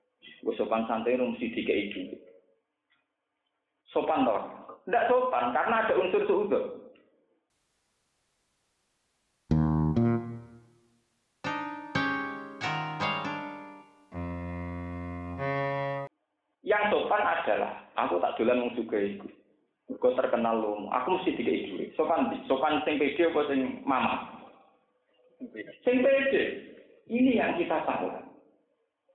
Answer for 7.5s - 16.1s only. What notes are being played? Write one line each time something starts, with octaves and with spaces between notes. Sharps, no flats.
D#2
A#2
D4 D#4
G#3 C#4 G4 C#5 G5
D#3 F4 A#4 E5 F#5 G#5
G3 G#3 C#5 F5
D4
F2
C#3